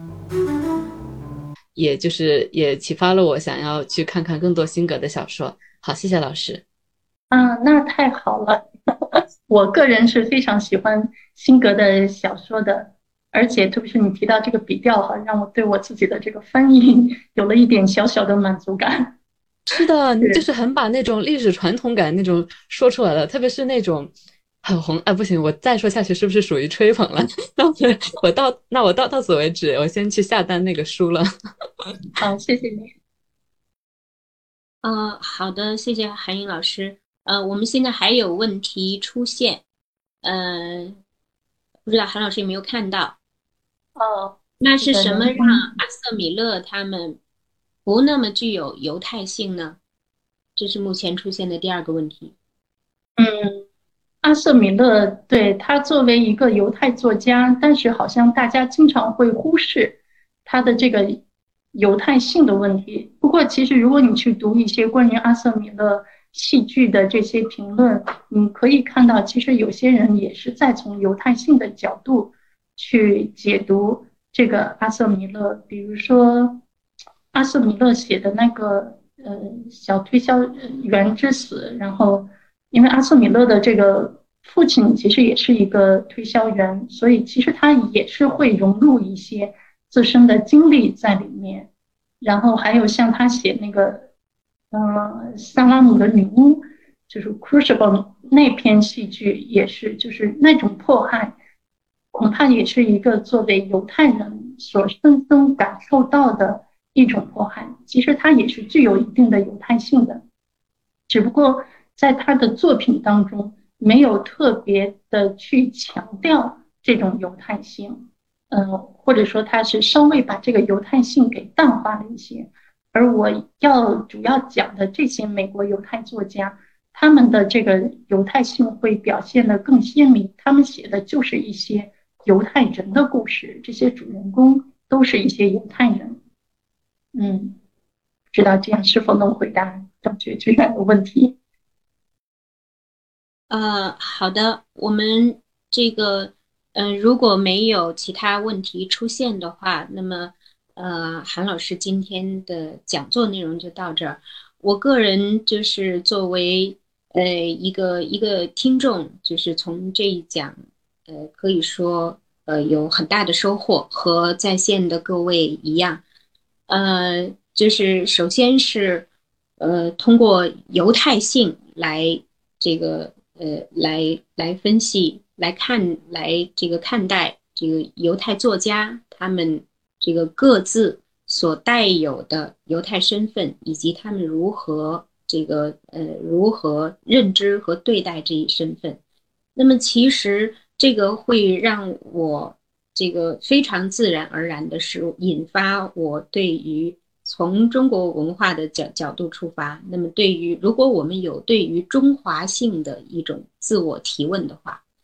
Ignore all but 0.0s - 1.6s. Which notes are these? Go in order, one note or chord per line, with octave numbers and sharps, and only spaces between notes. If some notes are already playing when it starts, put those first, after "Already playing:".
Already playing: E3
G1
E3 F#4
D4
A1
E4
A3
C2
D3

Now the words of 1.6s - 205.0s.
也就是也启发了我想要去看看更多辛格的小说。好，谢谢老师。啊，那太好了！我个人是非常喜欢辛格的小说的，而且特别是你提到这个笔调哈，让我对我自己的这个翻译有了一点小小的满足感。是的， 你就是很把那种历史传统感那种说出来了，特别是那种很红。哎，不行，我再说下去是不是属于吹捧了？那我我到那我到到此为止，我先去下单那个书了。好，谢谢你。呃，好的，谢谢韩英老师。呃，我们现在还有问题出现，呃，不知道韩老师有没有看到？哦，那是什么让阿瑟米勒他们不那么具有犹太性呢？这是目前出现的第二个问题。嗯，阿瑟米勒对他作为一个犹太作家，但是好像大家经常会忽视他的这个犹太性的问题。不过，其实如果你去读一些关于阿瑟米勒，戏剧的这些评论，你可以看到，其实有些人也是在从犹太性的角度去解读这个阿瑟米勒。比如说，阿瑟米勒写的那个呃小推销员之死，然后因为阿瑟米勒的这个父亲其实也是一个推销员，所以其实他也是会融入一些自身的经历在里面。然后还有像他写那个。嗯，萨拉姆的女巫 就是《Crucible》那篇戏剧，也是就是那种迫害，恐怕也是一个作为犹太人所深深感受到的一种迫害。其实它也是具有一定的犹太性的，只不过在他的作品当中没有特别的去强调这种犹太性，嗯，或者说他是稍微把这个犹太性给淡化了一些。而我要主要讲的这些美国犹太作家，他们的这个犹太性会表现的更鲜明。他们写的就是一些犹太人的故事，这些主人公都是一些犹太人。嗯，不知道这样是否能回答张觉这样的问题？呃，好的，我们这个，嗯，如果没有其他问题出现的话，那么。呃，韩老师今天的讲座内容就到这儿。我个人就是作为呃一个一个听众，就是从这一讲，呃，可以说呃有很大的收获，和在线的各位一样。呃，就是首先是呃通过犹太性来这个呃来来分析来看来这个看待这个犹太作家他们。这个各自所带有的犹太身份，以及他们如何这个呃如何认知和对待这一身份，那么其实这个会让我这个非常自然而然的是引发我对于从中国文化的角角度出发，那么对于如果我们有对于中华性的一种自我提问的话，